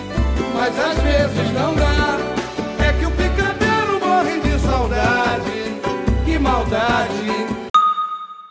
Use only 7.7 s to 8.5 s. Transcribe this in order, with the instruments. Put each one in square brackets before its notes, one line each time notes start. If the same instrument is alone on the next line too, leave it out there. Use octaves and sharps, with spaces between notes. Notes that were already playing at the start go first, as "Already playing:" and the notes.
[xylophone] D#6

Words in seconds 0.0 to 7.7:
Mas às vezes não dá. é que o picadeiro morre de saudade. Que maldade.